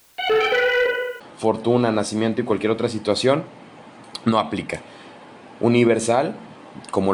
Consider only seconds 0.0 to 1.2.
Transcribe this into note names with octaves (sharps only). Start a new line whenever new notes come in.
F#5
A4
G5
B4